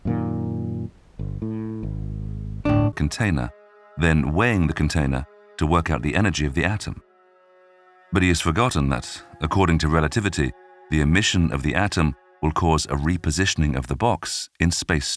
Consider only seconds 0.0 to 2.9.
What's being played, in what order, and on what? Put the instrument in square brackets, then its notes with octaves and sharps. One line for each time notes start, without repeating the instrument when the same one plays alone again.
[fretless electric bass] F#2 A#2 D#3
G1
A2
G#1
[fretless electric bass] G1 D2 [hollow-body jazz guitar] A2 D4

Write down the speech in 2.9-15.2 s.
container, then weighing the container to work out the energy of the atom. But he has forgotten that, according to relativity, the emission of the atom will cause a repositioning of the box in space